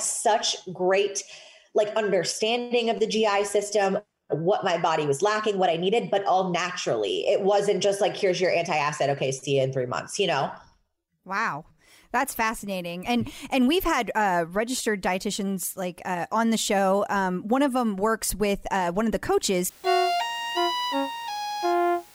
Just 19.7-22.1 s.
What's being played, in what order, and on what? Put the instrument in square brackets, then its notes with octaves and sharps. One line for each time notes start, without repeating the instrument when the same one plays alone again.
[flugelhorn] F#4 [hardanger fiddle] F5
[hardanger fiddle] A#5
[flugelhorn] F4 [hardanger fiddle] B5
[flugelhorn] C#4 [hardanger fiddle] A#5
[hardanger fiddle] G#5
[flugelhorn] F4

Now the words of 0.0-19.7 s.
such great like understanding of the GI system, what my body was lacking, what I needed, but all naturally. It wasn't just like, here's your antacid. Okay, see you in three months, you know? Wow. That's fascinating, and and we've had uh, registered dietitians like uh, on the show. Um, one of them works with uh, one of the coaches,